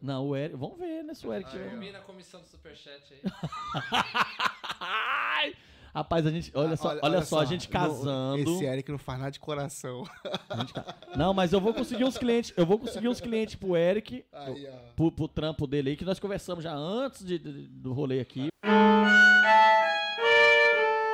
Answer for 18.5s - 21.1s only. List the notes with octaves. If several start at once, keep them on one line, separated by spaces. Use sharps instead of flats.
G#3 A4
F#5
E5 A5
G#5
A#4 D5
A4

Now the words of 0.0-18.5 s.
Não, o Eric. Vamos ver, né? Se o Eric Ah, tiver. Combina a comissão do Superchat aí. Rapaz, a gente. Olha, Ah, só, olha, só, a gente no- casando. Esse Eric não faz nada de coração. A gente Não, mas eu vou conseguir uns clientes. Eu vou conseguir uns clientes pro Eric. Aí, ó. Pro, pro trampo dele aí, que nós conversamos já antes de- de- do rolê aqui,